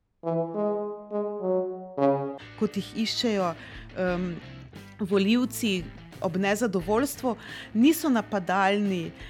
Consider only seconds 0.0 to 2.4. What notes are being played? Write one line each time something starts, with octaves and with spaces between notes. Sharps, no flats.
E3
G#3
G#3
F#3
C#3